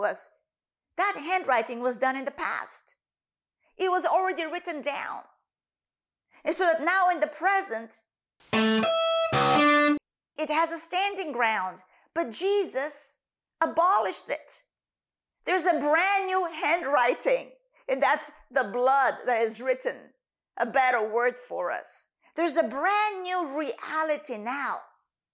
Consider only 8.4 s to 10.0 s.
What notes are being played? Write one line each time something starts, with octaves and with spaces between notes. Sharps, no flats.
A3
E5
C#2
D4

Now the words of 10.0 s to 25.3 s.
it has a standing ground, but Jesus abolished it. There's a brand new handwriting, and that's the blood that is written, a better word for us. There's a brand new reality now.